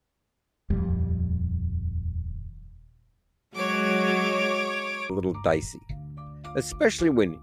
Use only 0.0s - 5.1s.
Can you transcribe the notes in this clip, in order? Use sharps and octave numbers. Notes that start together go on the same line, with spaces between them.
D#1 F2 G3
F#3 G#3 C#5 D6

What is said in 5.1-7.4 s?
little dicey, especially when